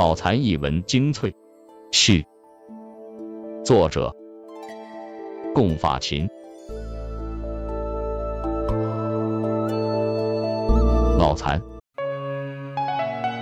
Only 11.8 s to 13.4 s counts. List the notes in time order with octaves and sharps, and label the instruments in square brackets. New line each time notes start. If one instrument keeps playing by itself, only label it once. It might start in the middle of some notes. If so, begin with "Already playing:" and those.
[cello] C#3 [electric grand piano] C#5
[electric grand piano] G#5
F#5
[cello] A#2 [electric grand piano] E5
[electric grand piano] F#5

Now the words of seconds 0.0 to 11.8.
老残一文精粹序，作者共法勤。老残，